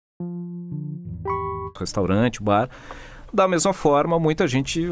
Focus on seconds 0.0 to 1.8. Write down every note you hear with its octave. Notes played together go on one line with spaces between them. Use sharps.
F3
D3
G#1 E2
G4 B5 C#6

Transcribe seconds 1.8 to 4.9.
restaurante, bar. Da mesma forma, muita gente